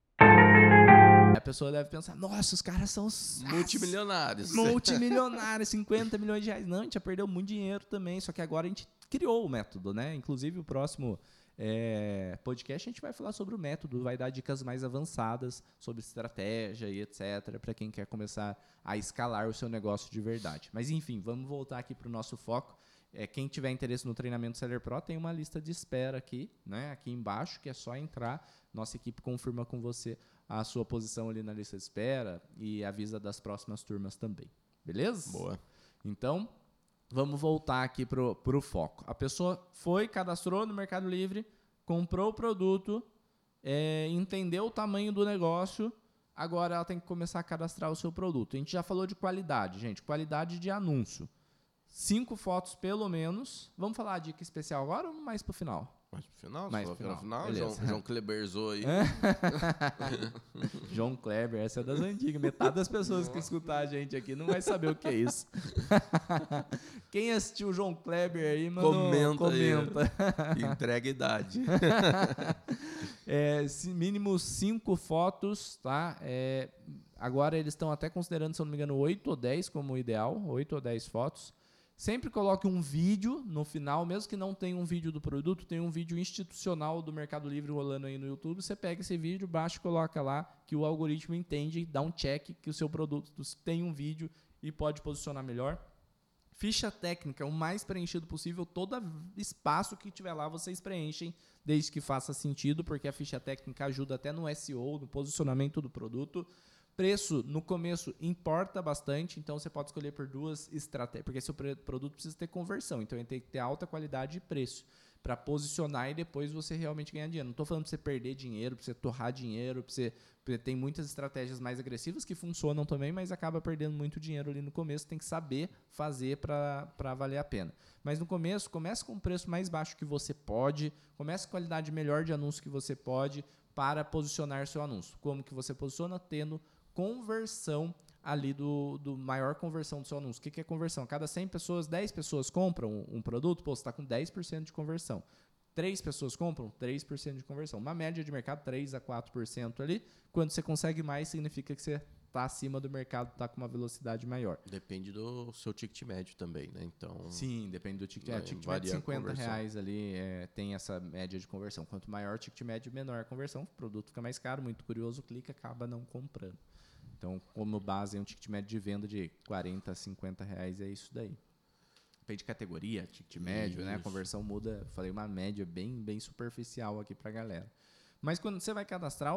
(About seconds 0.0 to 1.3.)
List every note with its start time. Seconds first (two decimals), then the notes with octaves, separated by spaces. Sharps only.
0.21 G#2 F3 A4
0.38 A#4
0.55 A4
0.71 G#4
0.88 G#2 F3 G4